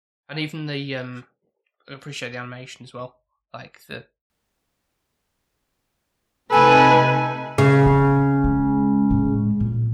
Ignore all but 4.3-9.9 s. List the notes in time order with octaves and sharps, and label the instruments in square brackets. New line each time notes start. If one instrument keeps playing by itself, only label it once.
[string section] C3 A3 D#4 [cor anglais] A4 [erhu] B4 [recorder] G#5
[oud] C#3
[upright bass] C4
G#3
A2 G#3
A#2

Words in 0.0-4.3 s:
and even the um, I appreciate the animation as well, like the